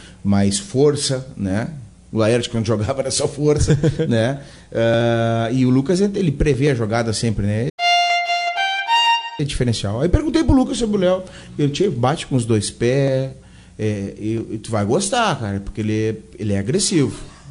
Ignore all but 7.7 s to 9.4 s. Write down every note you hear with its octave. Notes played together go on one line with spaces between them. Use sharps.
F5
F5
G5
A#5